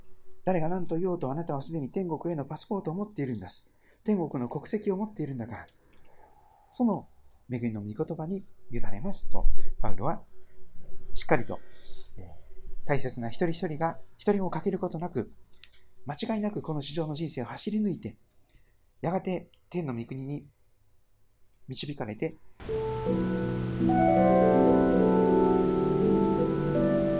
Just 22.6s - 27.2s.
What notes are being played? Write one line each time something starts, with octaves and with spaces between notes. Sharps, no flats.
B2 A4
F#3 B3 E4 B4
B2
F#3 B3 E4
F#5
E5
D5
F#3 C5
G4
A4
C4 E4
B4
F#3 B4
A4
G4
A4
C4 E4 F#4
D3 G4
G3 B3 E4 A4
D3 B4
G3 B3 E4 D5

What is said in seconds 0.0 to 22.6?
誰が何と言おうとあなたはすでに天国へのパスポートを持っているんだし、天国の国籍を持っているんだから、その恵みの御言葉に委ねますと、パウロはしっかりと、え大切な一人一人が一人も欠けることなく、間違いなくこの市場の人生を走り抜いて、やがて天の御国に導かれて、